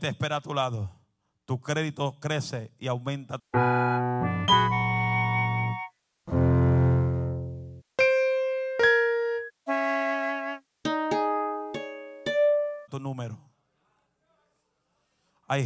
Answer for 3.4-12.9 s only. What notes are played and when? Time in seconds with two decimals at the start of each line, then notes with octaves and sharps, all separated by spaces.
3.54 B2 B4 G#5 F6
4.21 G2 F3 D4
4.48 A#2 F#3 F#4 G#4 B5 G7
4.70 F#5 A#5 C#6
6.29 F2 C3
7.99 C5 D7
8.79 A#4 G#6
9.67 C#4 E5
10.85 D#4
11.11 G#4
11.74 C#5
12.26 D5